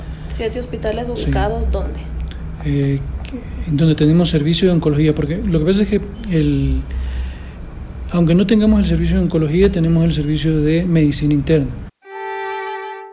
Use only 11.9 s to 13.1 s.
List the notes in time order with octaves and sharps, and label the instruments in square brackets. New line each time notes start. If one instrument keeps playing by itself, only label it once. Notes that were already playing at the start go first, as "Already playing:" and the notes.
[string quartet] G4 A4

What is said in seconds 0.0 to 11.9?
¿Siete hospitales ubicados dónde? Eh, donde tenemos servicio de oncología, porque lo que pasa es que el, aunque no tengamos el servicio de oncología, tenemos el servicio de medicina interna